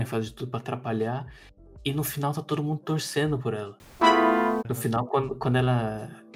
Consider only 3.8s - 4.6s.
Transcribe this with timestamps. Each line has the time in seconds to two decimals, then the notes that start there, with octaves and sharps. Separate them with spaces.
4.01 A3 B3 E4 F4 B5